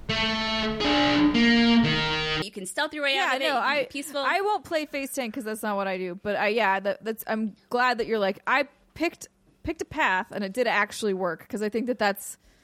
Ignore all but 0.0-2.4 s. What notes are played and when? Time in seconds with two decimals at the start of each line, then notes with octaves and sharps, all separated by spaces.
0.09 A3
0.80 D4 G#4
1.34 A#3
1.84 D#3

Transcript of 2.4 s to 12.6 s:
You can stealth your way yeah, out of no, be I peaceful. I won't play face tank because that's not what I do. But I yeah, that, that's I'm glad that you're like I picked picked a path and it did actually work because I think that that's